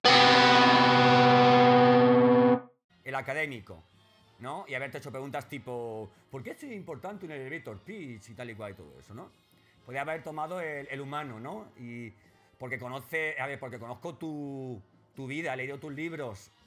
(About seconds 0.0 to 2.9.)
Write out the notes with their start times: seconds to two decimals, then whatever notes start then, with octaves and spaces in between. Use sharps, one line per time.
0.05 C3 B3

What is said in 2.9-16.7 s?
El académico, ¿no? Y haberte hecho preguntas tipo, ¿por qué es importante un elevator pitch y tal y cual y todo eso, ¿no? Podría haber tomado el, el humano, ¿no? Y porque conoce, a ver, porque conozco tu, tu vida, he leído tus libros,